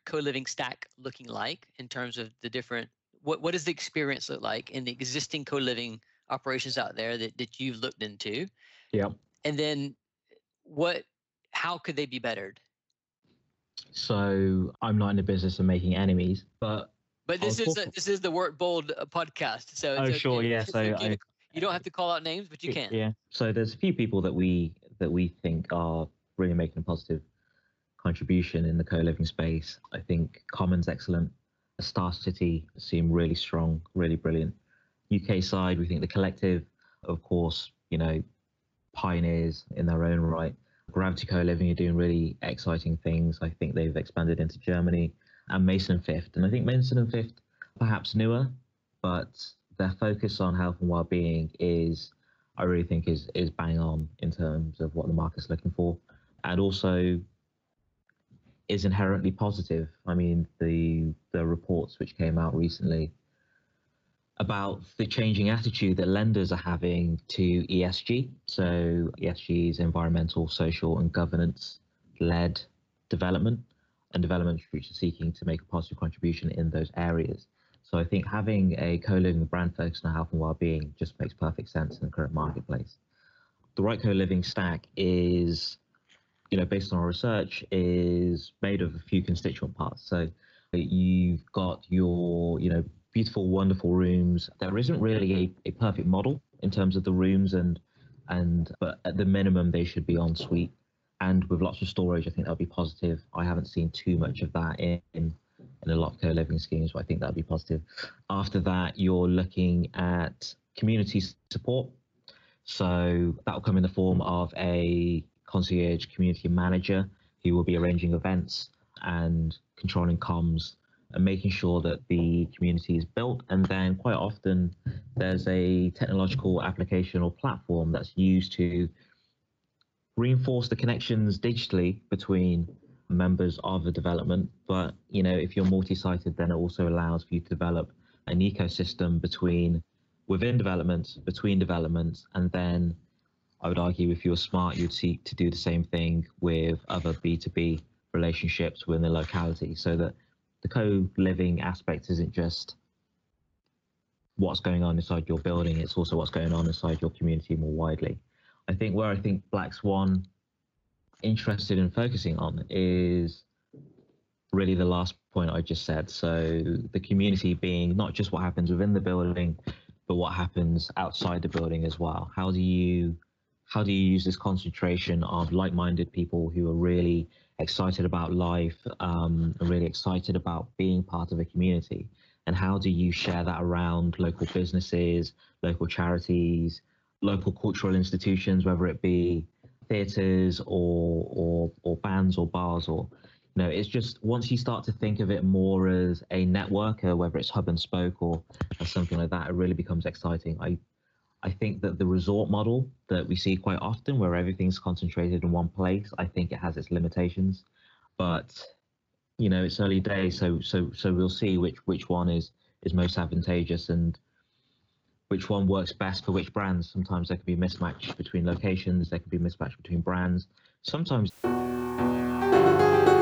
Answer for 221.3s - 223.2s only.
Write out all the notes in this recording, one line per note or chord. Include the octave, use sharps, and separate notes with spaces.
E2 B2 F#4
E2 B2
G4
G2 D3 F3 F#4
F#4
G#4
G4
F#4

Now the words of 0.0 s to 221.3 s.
co-living stack looking like in terms of the different? What what does the experience look like in the existing co-living operations out there that that you've looked into? Yeah. And then, what? How could they be bettered? So, I'm not in the business of making enemies, but but this oh, is a, this is the Work Bold uh, podcast. So oh, sure, yeah. So I, you don't have to call out names, but you can. Yeah. So there's a few people that we that we think are really making a positive contribution in the co-living space. I think Common's excellent. Starcity seem really strong, really brilliant. UK side, we think the collective, of course, you know, pioneers in their own right. Gravity Co-living are doing really exciting things. I think they've expanded into Germany and Mason Fifth. And I think Mason and Fifth perhaps newer, but their focus on health and well-being is, I really think, is is bang on in terms of what the market's looking for, and also is inherently positive. I mean, the the reports which came out recently about the changing attitude that lenders are having to ESG. So ESG is environmental, social, and governance led development, and development which is seeking to make a positive contribution in those areas. So I think having a co-living brand focused on health and well-being just makes perfect sense in the current marketplace. The right co-living stack is, you know, based on our research, is made of a few constituent parts. So you've got your, you know, beautiful, wonderful rooms. There isn't really a, a perfect model in terms of the rooms and and but at the minimum they should be en suite and with lots of storage. I think that'll be positive. I haven't seen too much of that in in a lot of co-living schemes, but I think that'll be positive. After that, you're looking at community support. So that will come in the form of a concierge community manager who will be arranging events and controlling comms and making sure that the community is built. And then quite often there's a technological application or platform that's used to reinforce the connections digitally between members of a development. But you know, if you're multi-sited, then it also allows for you to develop an ecosystem between within developments, between developments, and then I would argue if you're smart, you'd seek to do the same thing with other B2B relationships within the locality so that the co-living aspect isn't just what's going on inside your building, it's also what's going on inside your community more widely. I think where I think Black Swan interested in focusing on is really the last point I just said. So the community being not just what happens within the building, but what happens outside the building as well. How do you how do you use this concentration of like-minded people who are really excited about life, um, really excited about being part of a community, and how do you share that around local businesses, local charities, local cultural institutions, whether it be theatres or or or bands or bars or you know it's just once you start to think of it more as a networker whether it's hub and spoke or, or something like that it really becomes exciting. I i think that the resort model that we see quite often where everything's concentrated in one place i think it has its limitations. But you know it's early days so so so we'll see which which one is is most advantageous. And which one works best for which brands. Sometimes there can be mismatch between locations, there can be mismatch between brands. Sometimes